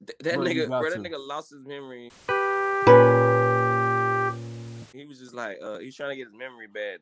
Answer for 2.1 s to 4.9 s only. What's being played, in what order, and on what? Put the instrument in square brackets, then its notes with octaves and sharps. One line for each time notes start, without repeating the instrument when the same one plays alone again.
[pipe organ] G4 [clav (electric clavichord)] B4
[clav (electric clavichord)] A#2 C#4 [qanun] B4